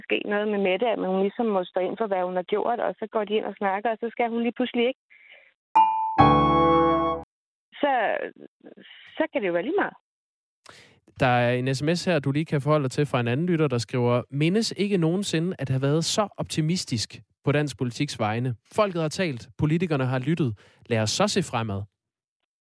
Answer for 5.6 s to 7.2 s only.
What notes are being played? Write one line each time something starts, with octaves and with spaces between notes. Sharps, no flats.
A5 B5
D2 E3 G5 G#5 C#6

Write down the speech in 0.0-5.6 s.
ske noget med Mette, at hun ligesom må stå ind for, hvad hun har gjort, og så går de ind og snakker, og så skal hun lige pludselig ikke.